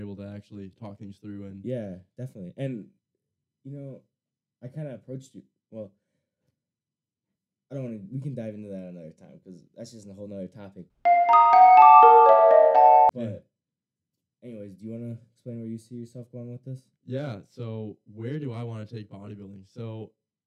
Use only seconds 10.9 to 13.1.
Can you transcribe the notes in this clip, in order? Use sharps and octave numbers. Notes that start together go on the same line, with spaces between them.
F5
A#5 D#6
F#5
A5 D6
A#4
C#5 E5
D#5
F#5 A5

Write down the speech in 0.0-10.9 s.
able to actually talk things through and Yeah, definitely. And you know, I kind of approached you. Well, I don't want to. We can dive into that another time because that's just a whole nother topic.